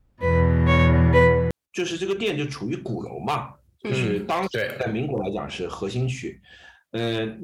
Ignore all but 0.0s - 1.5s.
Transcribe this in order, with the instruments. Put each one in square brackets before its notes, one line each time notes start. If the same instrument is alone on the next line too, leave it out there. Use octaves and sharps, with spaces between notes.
[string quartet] E2 B2 B4
C#5
B4